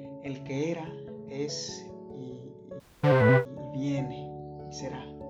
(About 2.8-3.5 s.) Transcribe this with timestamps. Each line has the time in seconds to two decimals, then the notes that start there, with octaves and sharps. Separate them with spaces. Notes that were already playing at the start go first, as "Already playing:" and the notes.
3.03 D3 C5
3.12 C3
3.21 A2 B4
3.29 C3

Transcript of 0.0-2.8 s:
el que era, es y,